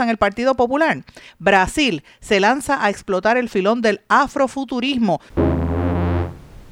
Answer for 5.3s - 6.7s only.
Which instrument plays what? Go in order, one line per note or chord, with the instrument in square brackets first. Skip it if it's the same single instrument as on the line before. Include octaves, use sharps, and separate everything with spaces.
[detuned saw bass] E2 [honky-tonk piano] C#3 E3 G#3 C4 F4
[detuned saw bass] E2
F2
F2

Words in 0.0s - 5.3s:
en el Partido Popular. Brasil se lanza a explotar el filón del afrofuturismo.